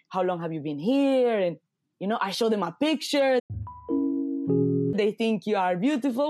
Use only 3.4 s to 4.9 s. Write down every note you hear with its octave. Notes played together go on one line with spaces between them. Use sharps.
D#2 G#2
B5
C#4 E4 A#4
B2 E3 C#4 F#4 G#4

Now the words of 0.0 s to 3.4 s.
"How long have you been here?" and you know, I show them a picture.